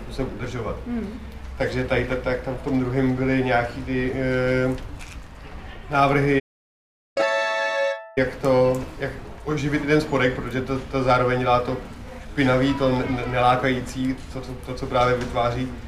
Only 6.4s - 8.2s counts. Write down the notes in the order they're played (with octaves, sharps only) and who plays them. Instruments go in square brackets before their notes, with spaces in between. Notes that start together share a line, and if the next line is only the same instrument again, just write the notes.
[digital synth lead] C#5 [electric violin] E5 A5